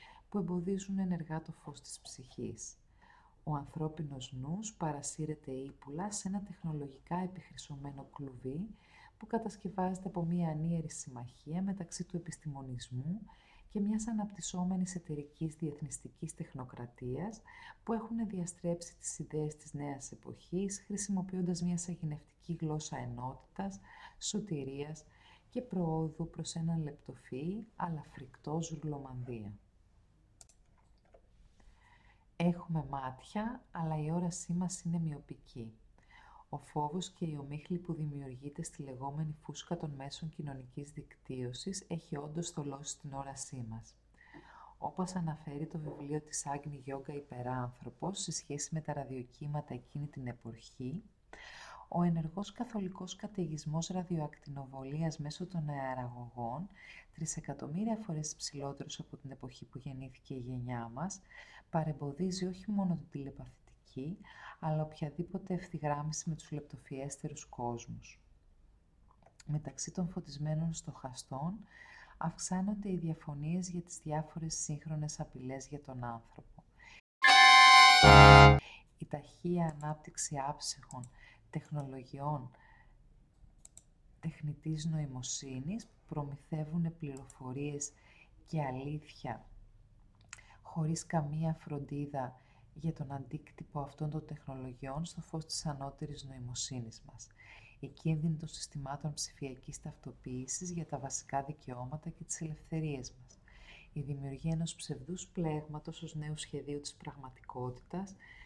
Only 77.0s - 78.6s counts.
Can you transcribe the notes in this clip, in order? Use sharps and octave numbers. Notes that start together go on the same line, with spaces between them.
F#5 G5 C6 G#6 A6 C7
D2 G#2 C#3 F5